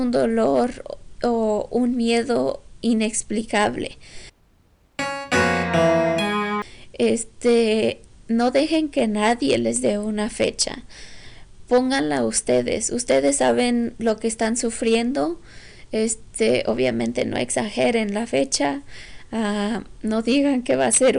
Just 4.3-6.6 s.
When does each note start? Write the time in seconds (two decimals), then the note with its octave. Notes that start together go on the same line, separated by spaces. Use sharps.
4.99 C#4
5.32 F2 A#3 B3 C#4 F#4
5.74 E3
6.18 G#3 G#5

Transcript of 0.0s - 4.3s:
un dolor o un miedo inexplicable.